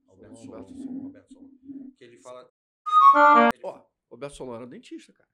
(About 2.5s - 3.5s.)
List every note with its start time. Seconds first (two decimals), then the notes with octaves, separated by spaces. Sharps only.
2.87 D#6
3.00 C#6
3.15 D4 F6
3.35 A#3